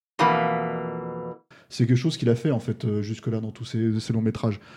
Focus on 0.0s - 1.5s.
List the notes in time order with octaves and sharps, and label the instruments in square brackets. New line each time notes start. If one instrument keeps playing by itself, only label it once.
[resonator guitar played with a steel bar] F2 B2 E3 A#3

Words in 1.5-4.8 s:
c'est quelque chose qu'il a fait en fait euh, jusque-là dans tous ses longs métrages.